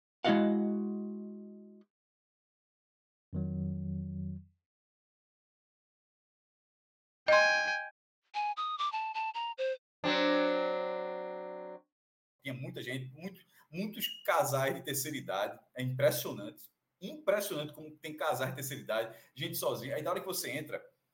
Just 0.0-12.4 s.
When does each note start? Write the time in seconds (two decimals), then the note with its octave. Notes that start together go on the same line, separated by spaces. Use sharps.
0.25 G#3 E4 F#4 D#5 F5 F#5
3.33 F2 D#3 F#3
7.28 D#5 G5 G#5 C6
8.35 G#5
8.57 D#6
8.78 D6
8.92 A5
9.14 A5
9.34 A#5
9.58 C5
10.04 F#3 C4 D4